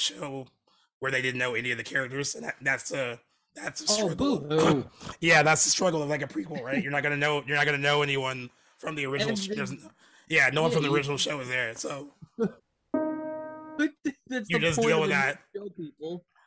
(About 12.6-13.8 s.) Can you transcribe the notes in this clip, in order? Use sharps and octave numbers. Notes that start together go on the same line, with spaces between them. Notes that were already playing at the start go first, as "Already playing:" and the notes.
D#4